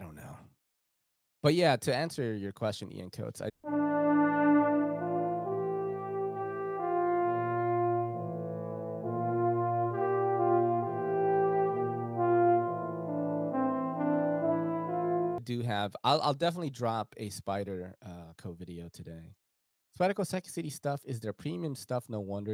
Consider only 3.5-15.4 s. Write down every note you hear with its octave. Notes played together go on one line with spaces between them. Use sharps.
A2 E3 D4
A2 E3
F4
A2 E3 G4
A2 E3 G4
F4
A#2
A2 E3
A#2 F4
A#2 G4
F4
A2 E3 G4
A#2
F4
A2 E3
D4
A2 E3 C4
D4
A2 E3 E4
F4